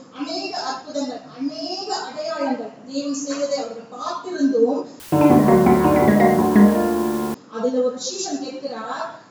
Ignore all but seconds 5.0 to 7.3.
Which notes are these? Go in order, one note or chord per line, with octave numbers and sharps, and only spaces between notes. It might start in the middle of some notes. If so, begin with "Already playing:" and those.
D3 D#4
D4
D2 B3
G#3
F#3 A#3
D2 B3
D3 D#4
B3
D2
G#3
F#3 A#3
D2
G#3 A#3
F4